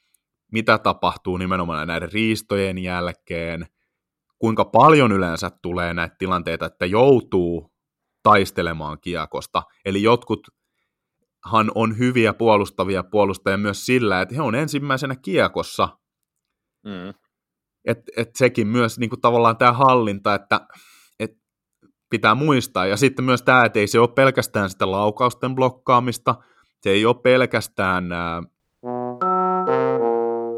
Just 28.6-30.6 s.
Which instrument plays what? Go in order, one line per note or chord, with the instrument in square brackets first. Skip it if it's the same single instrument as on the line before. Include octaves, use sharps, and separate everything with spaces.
[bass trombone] B2
[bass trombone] F#3 [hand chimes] E6
[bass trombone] C3 [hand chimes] A#4
[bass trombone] A#2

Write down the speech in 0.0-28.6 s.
mitä tapahtuu nimenomaan näiden riistojen jälkeen, kuinka paljon yleensä tulee näitä tilanteita, että joutuu taistelemaan kiekosta. Eli jotkuthan on hyviä puolustavia puolustajia myös sillä, että he on ensimmäisenä kiekossa, mm että et sekin myös niin kuin tavallaan tämä hallinta, että et pitää muistaa. Ja sitten myös tämä, että ei se ole pelkästään sitä laukausten blokkaamista, se ei ole pelkästään ää,